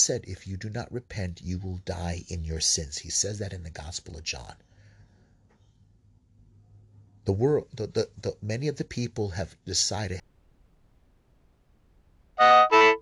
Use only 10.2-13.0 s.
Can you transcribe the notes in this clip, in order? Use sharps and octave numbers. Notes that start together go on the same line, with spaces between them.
D#5 F#5
E4 A4 B5